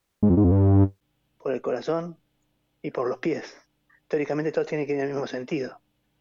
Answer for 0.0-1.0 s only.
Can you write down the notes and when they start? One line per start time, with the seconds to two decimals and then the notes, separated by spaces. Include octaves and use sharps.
0.23 G#2
0.30 F2
0.37 G#2
0.44 F2
0.51 G2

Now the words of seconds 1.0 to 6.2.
por el corazón y por los pies. Teóricamente todos tienen que ir en el mismo sentido